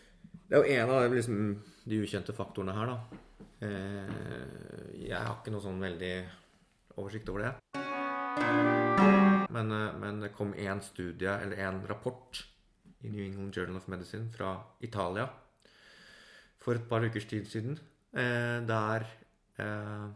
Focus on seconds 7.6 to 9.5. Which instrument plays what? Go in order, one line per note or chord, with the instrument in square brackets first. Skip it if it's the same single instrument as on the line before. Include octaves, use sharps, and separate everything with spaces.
[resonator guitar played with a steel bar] C#4 [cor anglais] F#4
[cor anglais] B3
[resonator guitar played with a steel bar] A#2 D4
[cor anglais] G4
[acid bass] G3 [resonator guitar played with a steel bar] C4 F#4 G#4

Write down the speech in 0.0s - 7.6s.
Det er jo en av liksom, de ukjente faktorene her, da. Eh, jeg har ikke noe sånn veldig oversikt over det.